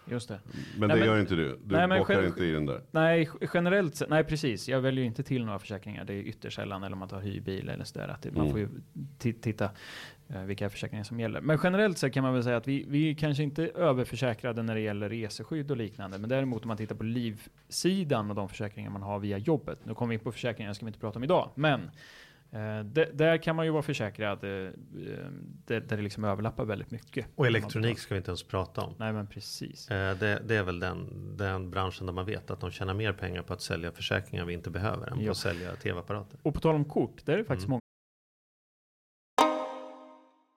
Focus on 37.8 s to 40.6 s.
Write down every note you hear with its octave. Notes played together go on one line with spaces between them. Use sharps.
C4 D#4